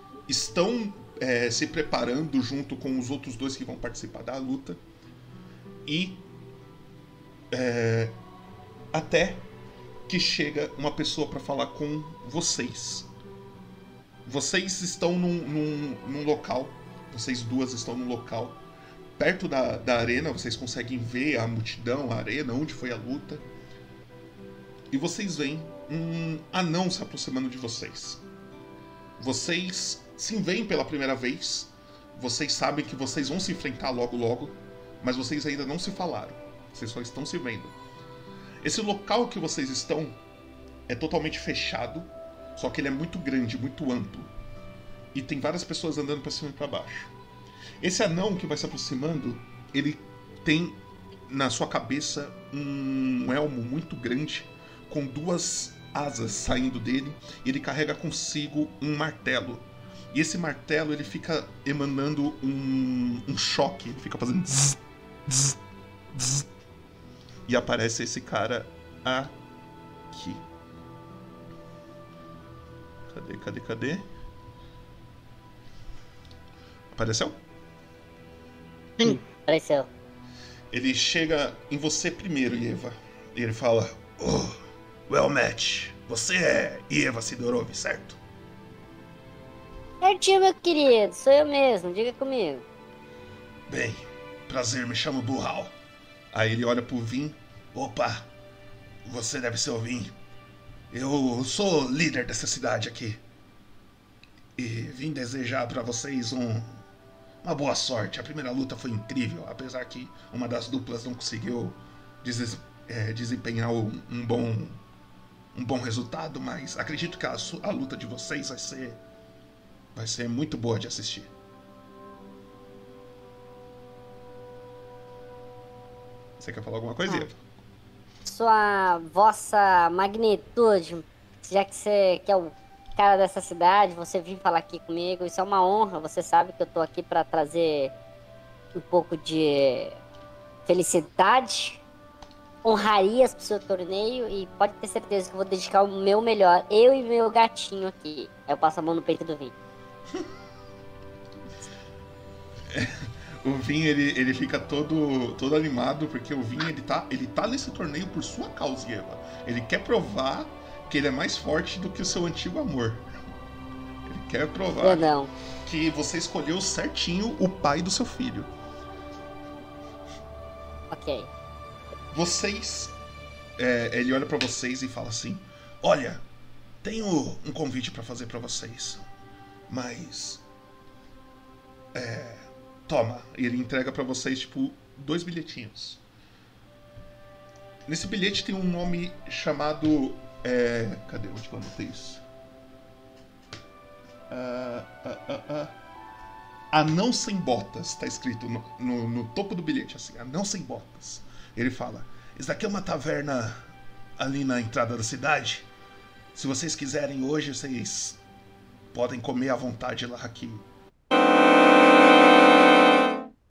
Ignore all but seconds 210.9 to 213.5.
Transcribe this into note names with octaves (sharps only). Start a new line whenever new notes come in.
F#3 A3 B3 C4 D4 D#4